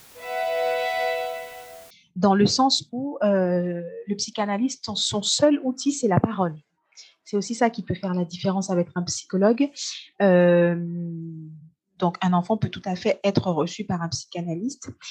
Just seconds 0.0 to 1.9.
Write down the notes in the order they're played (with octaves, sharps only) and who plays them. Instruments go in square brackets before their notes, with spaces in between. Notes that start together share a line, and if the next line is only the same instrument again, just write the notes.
[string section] B4 E5 F#5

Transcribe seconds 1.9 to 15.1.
dans le sens où euh, le psychanalyste, son seul outil, c'est la parole. C'est aussi ça qui peut faire la différence avec un psychologue. Euh, Donc, un enfant peut tout à fait être reçu par un psychanalyste.